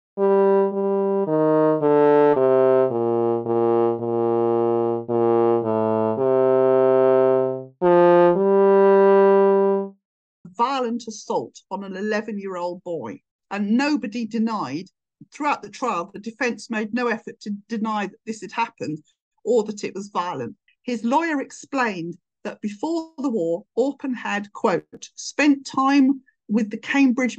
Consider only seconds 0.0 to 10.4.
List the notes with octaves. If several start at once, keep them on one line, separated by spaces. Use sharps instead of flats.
G3
G3
D#3
D3
C3
A#2
A#2
A#2
A#2
A2
C3
F3
G3